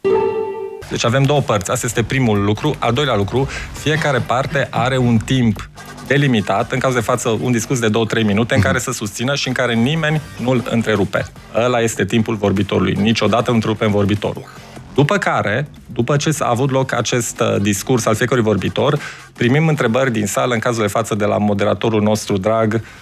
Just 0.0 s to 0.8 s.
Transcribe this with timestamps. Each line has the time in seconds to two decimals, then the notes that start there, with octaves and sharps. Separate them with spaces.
0.04 G4
0.10 A4
0.15 A5
0.20 G4